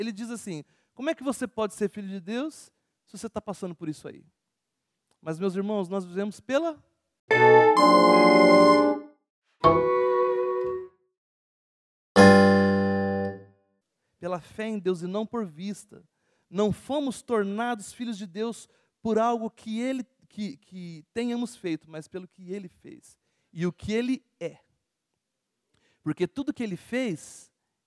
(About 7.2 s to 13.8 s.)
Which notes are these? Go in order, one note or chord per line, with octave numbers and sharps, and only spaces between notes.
B2 D#4 A4 G#5
A#2 F3 F#3 C4 D4 G#4 C6
G4 G5 G#5
G#2 C4 D5
E3 F#4 B4 C#6
G2 F4 G#5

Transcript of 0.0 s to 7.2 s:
Ele diz assim: como é que você pode ser filho de Deus se você está passando por isso aí? Mas, meus irmãos, nós vivemos pela,